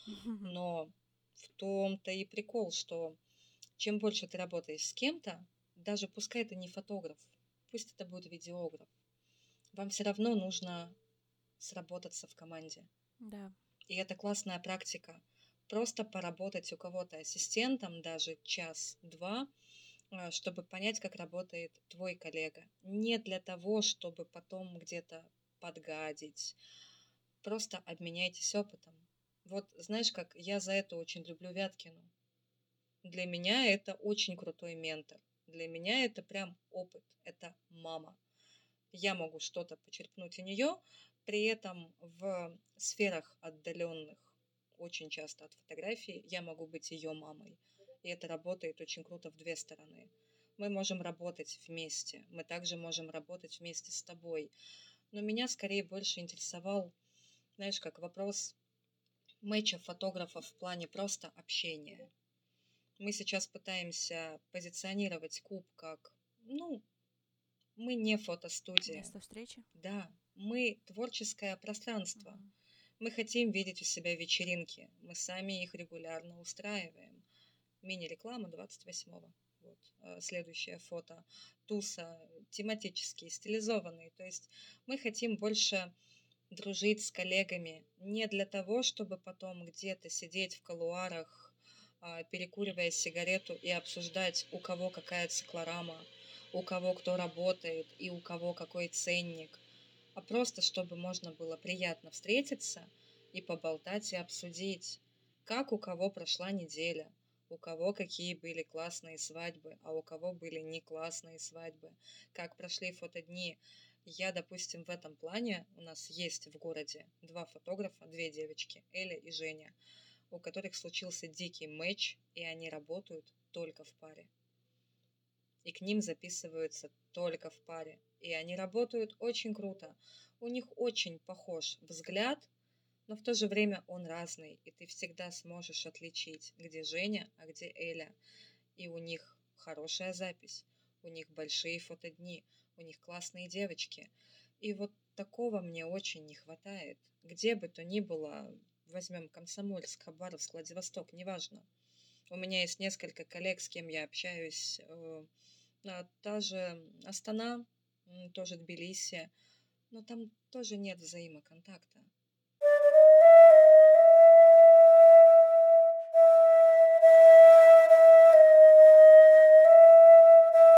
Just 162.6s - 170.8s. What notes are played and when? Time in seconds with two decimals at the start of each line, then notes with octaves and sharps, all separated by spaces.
162.62 D5
162.82 D5
162.92 D#5
163.21 E5
163.50 D#5
163.94 E5
166.14 E5
167.01 E5
167.89 E5
168.33 D#5
169.65 E5
170.52 E5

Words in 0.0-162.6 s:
Но в том-то и прикол, что чем больше ты работаешь с кем-то, даже пускай это не фотограф, пусть это будет видеограф, вам все равно нужно сработаться в команде. Да. И это классная практика просто поработать у кого-то ассистентом даже час-два, а, чтобы понять, как работает твой коллега. Не для того, чтобы потом где-то подгадить. Просто обменяйтесь опытом. Вот знаешь, как я за это очень люблю Вяткину. Для меня это очень крутой ментор. Для меня это прям опыт. Это мама. Я могу что-то почерпнуть у нее, при этом в сферах отдаленных очень часто от фотографии, я могу быть ее мамой. И это работает очень круто в две стороны. Мы можем работать вместе, мы также можем работать вместе с тобой. Но меня скорее больше интересовал, знаешь, как вопрос мэча фотографов в плане просто общения. Мы сейчас пытаемся позиционировать Куб как, ну, мы не фотостудия. Место встречи? Да, мы творческое пространство. Мы хотим видеть у себя вечеринки. Мы сами их регулярно устраиваем. Мини-реклама 28-го. Вот. Э, следующее фото. Туса. Тематические, стилизованные. То есть мы хотим больше дружить с коллегами не для того, чтобы потом где-то сидеть в колуарах, а, перекуривая сигарету и обсуждать, у кого какая циклорама, у кого кто работает и у кого какой ценник– а просто чтобы можно было приятно встретиться и поболтать и обсудить, как у кого прошла неделя, у кого какие были классные свадьбы, а у кого были не классные свадьбы, как прошли фотодни. Я, допустим, в этом плане у нас есть в городе два фотографа, две девочки, Эля и Женя, у которых случился дикий матч, и они работают только в паре. И к ним записываются только в паре и они работают очень круто. У них очень похож взгляд, но в то же время он разный, и ты всегда сможешь отличить, где Женя, а где Эля. И у них хорошая запись, у них большие фотодни, у них классные девочки. И вот такого мне очень не хватает. Где бы то ни было, возьмем Комсомольск, Хабаровск, Владивосток, неважно. У меня есть несколько коллег, с кем я общаюсь. Э, та же Астана, тоже Тбилиси, но там тоже нет взаимоконтакта.